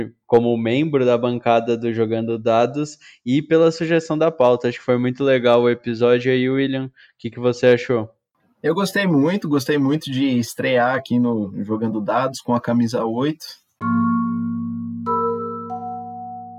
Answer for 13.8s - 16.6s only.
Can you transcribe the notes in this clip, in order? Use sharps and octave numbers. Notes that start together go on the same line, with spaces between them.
G#2 F3 A#3 C#6 F6
G#4 A#4 B5 E6
F#5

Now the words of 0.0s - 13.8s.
como membro da bancada do Jogando Dados e pela sugestão da pauta. Acho que foi muito legal o episódio aí, William. O que, que você achou? Eu gostei muito, gostei muito de estrear aqui no Jogando Dados com a camisa 8